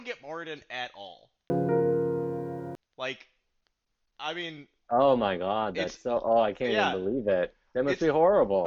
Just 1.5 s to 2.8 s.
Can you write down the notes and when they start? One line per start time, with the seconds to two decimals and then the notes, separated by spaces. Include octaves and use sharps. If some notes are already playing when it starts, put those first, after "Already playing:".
Already playing: C#3 F3 B4
1.69 A#4